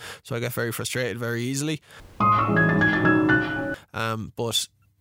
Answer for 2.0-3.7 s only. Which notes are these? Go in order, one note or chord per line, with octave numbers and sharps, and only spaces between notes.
A2 C6 D#6
C#6 E6
E3 G#3 C#4
G#6
A6
G#2
G#6
A6
D#3 F#3 C#4 E6 G#6
C#3 F#6 A6
C#4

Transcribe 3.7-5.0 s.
Um, but